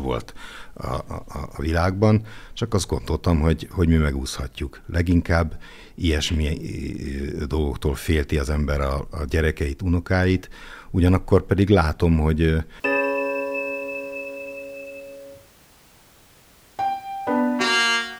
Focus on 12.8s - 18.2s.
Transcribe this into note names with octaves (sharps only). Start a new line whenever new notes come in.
C#4 G#4 B4 C#5 B5 A6 E7
G5
B3 D4 B4
A#3 F#4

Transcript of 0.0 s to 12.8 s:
volt a, a, a világban, csak azt gondoltam, hogy, hogy mi megúszhatjuk. Leginkább ilyesmi dolgoktól félti az ember a, a gyerekeit, unokáit, ugyanakkor pedig látom, hogy,